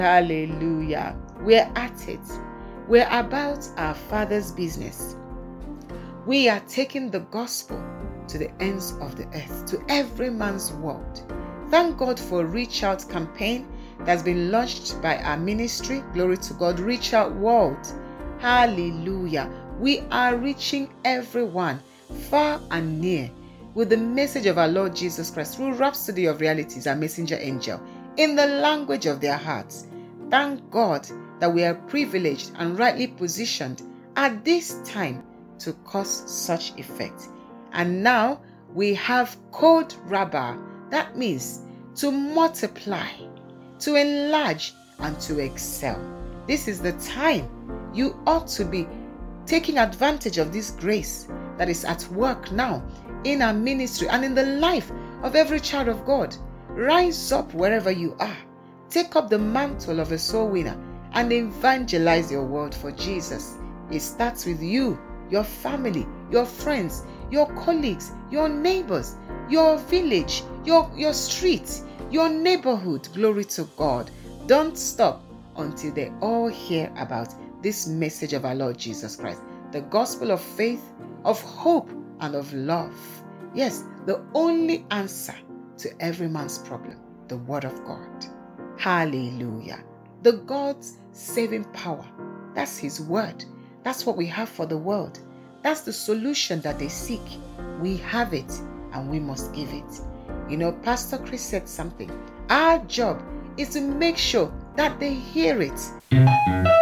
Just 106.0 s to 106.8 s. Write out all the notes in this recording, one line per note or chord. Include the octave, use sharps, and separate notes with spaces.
C3
G#5
F#2
E5